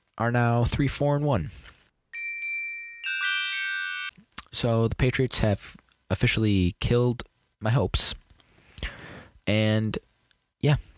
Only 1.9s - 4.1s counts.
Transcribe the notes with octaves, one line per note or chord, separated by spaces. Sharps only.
A#6 D7
D7
F#6 G6 E7 F7
D6 F#6 G6 B6 D7 G7
C#7